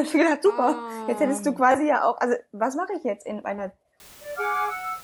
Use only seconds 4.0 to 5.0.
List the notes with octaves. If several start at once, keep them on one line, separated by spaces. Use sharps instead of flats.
D5
G#4 F#5 D6 F6
F#5 E6